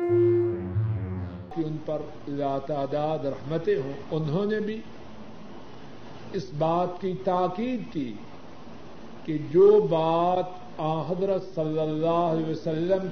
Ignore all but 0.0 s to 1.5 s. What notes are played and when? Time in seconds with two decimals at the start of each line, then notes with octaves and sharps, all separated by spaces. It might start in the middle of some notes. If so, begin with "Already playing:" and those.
Already playing: F4
0.09 A2
0.52 F#2
0.74 A2
0.96 F#2
1.18 F2